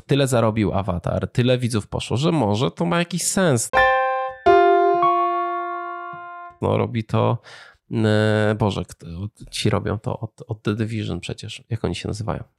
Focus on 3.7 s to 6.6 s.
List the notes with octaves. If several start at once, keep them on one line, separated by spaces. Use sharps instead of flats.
C5 G5 A6
F4 G4
C#6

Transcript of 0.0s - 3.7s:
tyle zarobił Avatar, tyle widzów poszło, że może to ma jakiś sens.